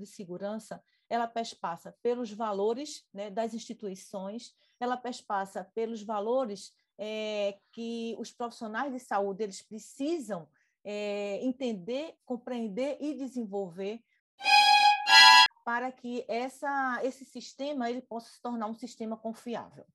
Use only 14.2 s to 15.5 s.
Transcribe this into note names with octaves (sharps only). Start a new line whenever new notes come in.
G5 G#5
G5 A5 B5 F6 G#6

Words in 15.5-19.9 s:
para que essa, esse sistema ele possa se tornar um sistema confiável.